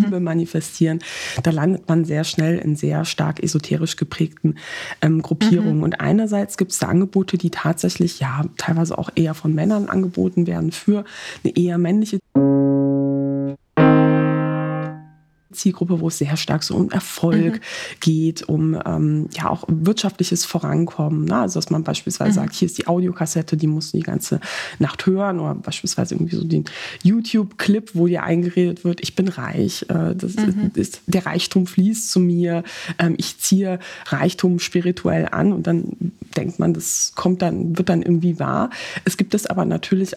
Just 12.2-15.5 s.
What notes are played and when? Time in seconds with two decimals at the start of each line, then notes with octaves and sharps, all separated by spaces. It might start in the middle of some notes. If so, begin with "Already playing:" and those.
12.35 C#3
13.77 D#3 C4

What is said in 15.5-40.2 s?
Zielgruppe, wo es sehr stark so um Erfolg mhm. geht, um ähm, ja auch wirtschaftliches Vorankommen. Ne? Also dass man beispielsweise mhm. sagt, hier ist die Audiokassette, die musst du die ganze Nacht hören oder beispielsweise irgendwie so den YouTube-Clip, wo dir eingeredet wird, ich bin reich, äh, das mhm. ist, der Reichtum fließt zu mir, ähm, ich ziehe Reichtum spirituell an und dann denkt man, das kommt dann, wird dann irgendwie wahr. Es gibt es aber natürlich